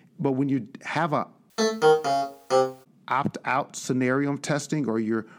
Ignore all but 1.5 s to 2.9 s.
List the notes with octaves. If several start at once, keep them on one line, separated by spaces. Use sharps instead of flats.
A3
D#3
C#3
C3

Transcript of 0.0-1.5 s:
But when you have a